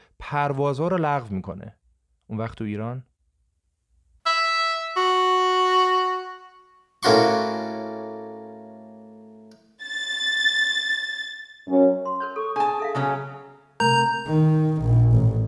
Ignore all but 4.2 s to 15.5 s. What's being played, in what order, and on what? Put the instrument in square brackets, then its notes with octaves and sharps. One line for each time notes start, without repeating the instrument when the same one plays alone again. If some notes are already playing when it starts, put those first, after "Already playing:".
[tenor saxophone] E5
F#4
[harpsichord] A2 A#3 C#4 F#4 C6 C#6
[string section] A6
[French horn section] F#2 C#4
[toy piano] C6
A#4 C5 C#5
[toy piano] A4 [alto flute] C#6
[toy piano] D4 [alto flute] G#4 [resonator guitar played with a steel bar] G#5 A5
[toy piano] A4 E5 F5
[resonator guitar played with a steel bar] C#3 F#3 C#4
[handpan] C3 A3 A#4 [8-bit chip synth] A#5 G6
[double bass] D#3
A#1
A1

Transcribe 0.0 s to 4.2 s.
پروازها رو لغو می‌کنه. اون وقت تو ایران؟